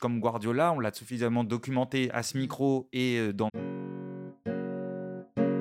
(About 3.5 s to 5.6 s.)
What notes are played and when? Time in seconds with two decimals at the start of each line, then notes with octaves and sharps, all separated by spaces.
3.54 C#3 F#3 A#3
4.46 C#3 F#3 A#3
5.37 C#3 F#3 A#3